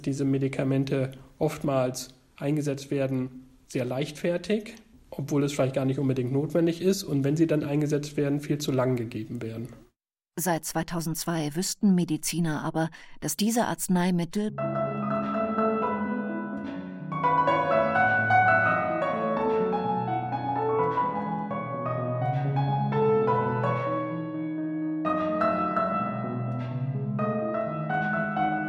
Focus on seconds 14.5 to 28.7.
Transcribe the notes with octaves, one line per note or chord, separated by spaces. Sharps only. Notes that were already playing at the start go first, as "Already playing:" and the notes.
Already playing: C#3 G#3
E5 E6
E4
E5 E6
G#3
D#6
C#4 E5 E6
A3 E5 E6
A3 E5 E6
G#3 B4 B5
B3
E4
C#4
F#3
D#3
C#6
C#4 B4 B5
B5
E4 C#5 C#6
A3 E5 E6
A2 F#5 F#6
A2
F#5 F#6
F#3
E5 E6
E3 D#5 D#6
E4
C#5 C#6
A3
B3 A4 A5
F#3
G#5
B2
E4 F#5
C#4 G#5
C#4 A4 A5
C#6
E3 B4 B5
B4 B5
G#3
G#5
E3
B2 C#5 C#6
B2
D#5 D#6
B2
C#3 F#5
C#3
G#5
G#3
B2 A4 A5
B2
B4 B5
B2
E3 C#5 C#6
D#4
E3
D#4
D#4
D#4
F#3 D#5 D#6
A3
E5 E6
F#3
G#3 E5 E6
B2
B2
B3
C#3
G#3
A3 D#5 D#6
E4
E5 E6
D#3
G#3 F#5 F#6
E3 E5 E6
D#4 F#5 F#6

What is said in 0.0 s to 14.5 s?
diese Medikamente oftmals eingesetzt werden, sehr leichtfertig, obwohl es vielleicht gar nicht unbedingt notwendig ist und wenn sie dann eingesetzt werden, viel zu lang gegeben werden. Seit 2002 wüssten Mediziner aber, dass diese Arzneimittel